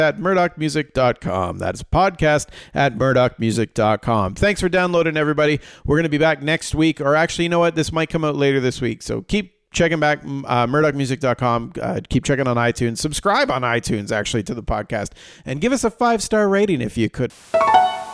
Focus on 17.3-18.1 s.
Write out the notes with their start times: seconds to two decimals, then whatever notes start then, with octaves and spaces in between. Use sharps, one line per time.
17.54 E5
17.61 C#6
17.67 A5
17.74 F#5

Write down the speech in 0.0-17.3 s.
at murdochmusic.com. That's podcast at murdochmusic.com. Thanks for downloading, everybody. We're going to be back next week, or actually, you know what? This might come out later this week. So keep checking back uh, murdochmusic.com uh, keep checking on itunes subscribe on itunes actually to the podcast and give us a five star rating if you could